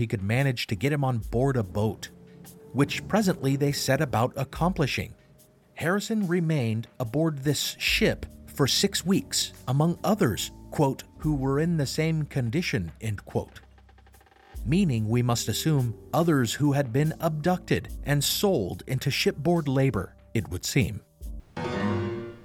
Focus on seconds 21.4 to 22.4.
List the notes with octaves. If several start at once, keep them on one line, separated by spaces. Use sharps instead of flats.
E2
B2
G2
G#2
A#2